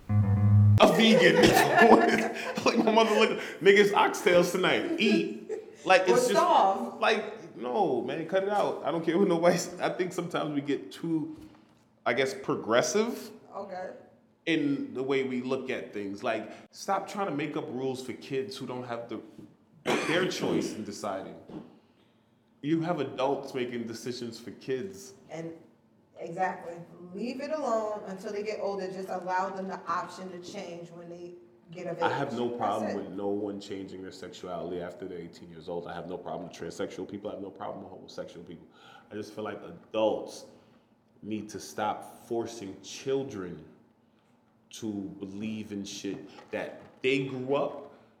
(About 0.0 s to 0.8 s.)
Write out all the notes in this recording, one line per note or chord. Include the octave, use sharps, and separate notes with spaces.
G#2
G2
G#2